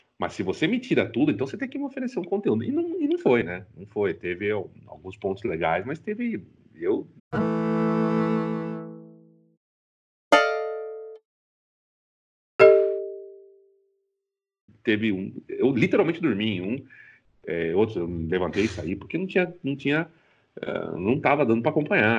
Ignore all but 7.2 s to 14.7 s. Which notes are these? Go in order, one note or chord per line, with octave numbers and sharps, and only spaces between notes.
E3 A3
A4 D5 D#5 F5
G4 A4 D#5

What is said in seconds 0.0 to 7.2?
Mas se você me tira tudo, então você tem que me oferecer um conteúdo. E não, e não foi, né? Não foi. Teve alguns pontos legais, mas teve. Eu